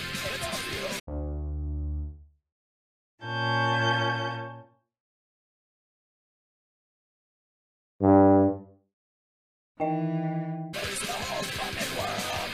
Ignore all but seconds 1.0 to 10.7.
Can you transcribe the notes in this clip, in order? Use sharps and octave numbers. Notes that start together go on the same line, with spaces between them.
D2
A#2 C#4 A5 G6
G2
D#3 E3 D#5 G5